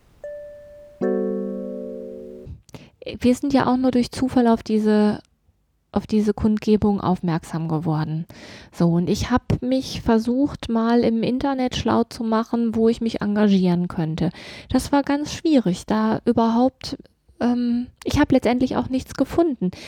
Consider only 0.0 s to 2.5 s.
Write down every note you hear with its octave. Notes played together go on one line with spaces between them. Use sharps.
D5
G3 B3 F#4 A4 C5 D5